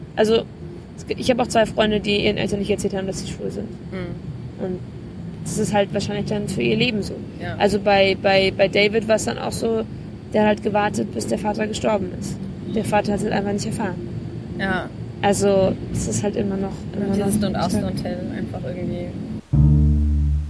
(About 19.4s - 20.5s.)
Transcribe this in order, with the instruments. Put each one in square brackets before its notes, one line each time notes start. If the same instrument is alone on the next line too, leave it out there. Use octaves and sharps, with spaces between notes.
[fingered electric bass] D2 D3